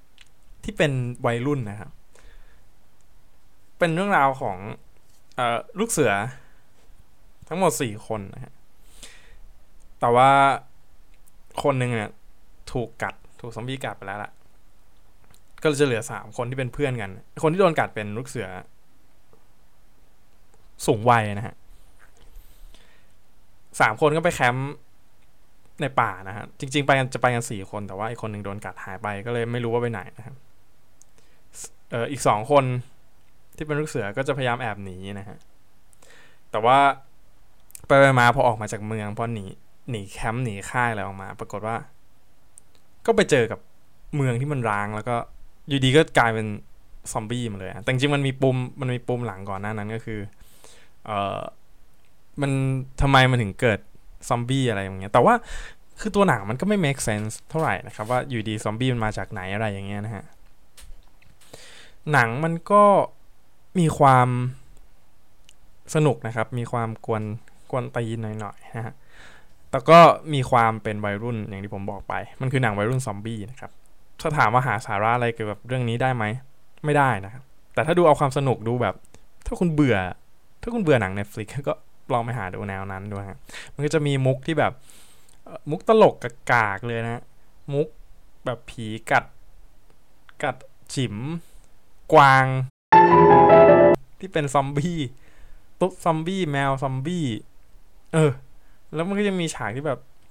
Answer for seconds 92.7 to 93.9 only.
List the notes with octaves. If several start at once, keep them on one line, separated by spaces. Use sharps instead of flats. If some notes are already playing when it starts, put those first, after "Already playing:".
F3 A5
E2 B5
C3 G#5
E2 E5
F3 D5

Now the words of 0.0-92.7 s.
ที่เป็นวัยรุ่นนะครับเป็นเรื่องราวของอลูกเสือทั้งหมดสี่คนนะฮะแต่ว่าคนหนึ่งเนี่ยถูกกัด ถูกซอมบี้กัดไปแล้วล่ะก็จะเหลือสามคนที่เป็นเพื่อนกันคนที่โดนกัดเป็นลูกเสือสูงวัยนะฮะสามคนก็ไปแคมป์ในป่านะฮะ จริง ๆ ไปกันจะไปกันสี่คนแต่ว่าอีกคนหนึ่งโดนกัดหายไปก็เลยไม่รู้ว่าไปไหนนะครับเอออีกสองคนที่เป็นลูกเสือก็จะพยายามแอบหนีนะฮะแต่ว่าไปไปมาพอออกมาจากเมืองพอหนีหนีแคมป์หนีค่ายอะไรออกมา ปรากฏว่าก็ไปเจอกับเมืองที่มันร้างแล้วก็อยู่ดีก็กลายเป็นซอมบี้มาเลยแต่จริงมันมีปุ่มมันมีปุ่มหลังก่อนหน้านั้นก็คือเออมันทำไมมันถึงเกิดซอมบี้อะไรอย่างเงี้ย แต่ว่า คือตัวหนังมันก็ไม่ make sense เท่าไหร่นะครับว่าอยู่ดีซอมบี้มันมาจากไหนอะไรอย่างเงี้ยนะฮะ หนังมันก็มีความสนุกนะครับ มีความกวนกวนตีนหน่อยๆนะฮะแต่ก็มีความเป็นวัยรุ่นอย่างที่ผมบอกไป มันคือหนังวัยรุ่นซอมบี้นะครับถ้าถามว่าหาสาระอะไรเกี่ยวกับเรื่องนี้ได้ไหมไม่ได้นะครับแต่ถ้าดูเอาความสนุกดูแบบถ้าคุณเบื่อ ถ้าคุณเบื่อหนัง Netflix ก็ ลองไปหาดูแนวนั้นดูฮะมันก็จะมีมุกที่แบบมุกตลกกากเลยนะมุกแบบผีกัดกัดจิ๋มกวาง